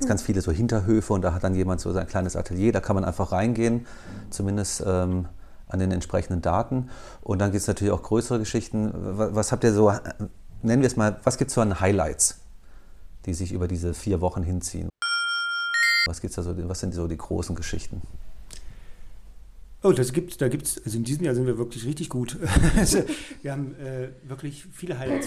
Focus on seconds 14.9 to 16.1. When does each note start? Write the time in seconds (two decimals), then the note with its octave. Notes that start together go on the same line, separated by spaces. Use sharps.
15.02 F6
15.74 A#6
15.83 C7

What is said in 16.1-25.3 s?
Was, gibt's da so, was sind so die großen Geschichten? Oh, das gibt, da gibt es, also in diesem Jahr sind wir wirklich richtig gut. also, wir haben äh, wirklich viele Highlights.